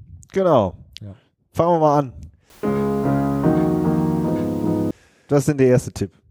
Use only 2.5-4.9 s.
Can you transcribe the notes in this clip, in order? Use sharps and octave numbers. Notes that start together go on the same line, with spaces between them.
C#2 C#3 G#3
C#2 C#3 G#3
F2 D#3 A#3 D#4 F#4
F2 D#3 A#3 D#4 F#4
G#2 F3 B3 D#4
G#2 F3 B3 D#4